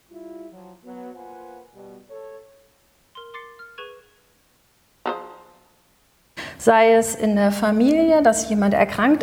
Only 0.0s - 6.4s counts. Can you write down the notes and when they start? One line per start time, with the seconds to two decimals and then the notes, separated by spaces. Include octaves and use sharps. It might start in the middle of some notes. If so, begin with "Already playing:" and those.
0.11 G3 E4 F4
0.51 F3 F#3
0.84 F#3 B3
1.15 A#3 F4 B4 C5 F#5 G#5
1.74 B2 G3
2.10 A4 C#5
3.15 A#4 C6
3.34 C6 D6 A6 C7 C#7
3.59 F6
3.78 G#4 B4 C#6 G#6 D#7 E7
5.06 F3 G#4 C5